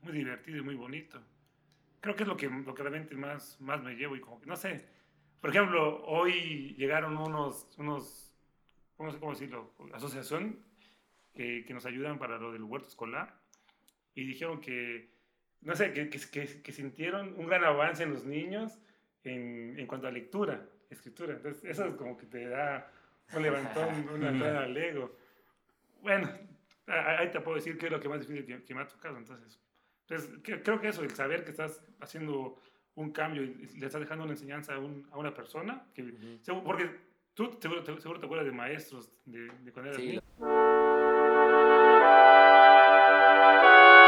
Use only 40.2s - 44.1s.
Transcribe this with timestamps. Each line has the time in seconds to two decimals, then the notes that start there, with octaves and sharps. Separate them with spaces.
40.40 A#3 D4 F#4 A4
41.99 D4 G4 B4 E5 G5
43.60 F4 G#4 C#5 F#5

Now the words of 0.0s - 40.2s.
muy divertido y muy bonito. Creo que es lo que, lo que realmente más, más me llevo y como que, no sé. Por ejemplo, hoy llegaron unos, unos ¿cómo, sé cómo decirlo? Asociación que, que nos ayudan para lo del huerto escolar y dijeron que, no sé, que, que, que- sintieron un gran avance en los niños en, en cuanto a lectura, escritura. Entonces, eso es como que te da un levantón, una entrada al ego. Bueno, a- ahí te puedo decir que es lo que más difícil que, que me ha tocado. Entonces, entonces que- creo que eso, el saber que estás haciendo un cambio y le estás dejando una enseñanza a, un- a una persona, que, seguro- porque tú seguro, te- seguro te acuerdas de maestros de, de cuando eras Sí, niño.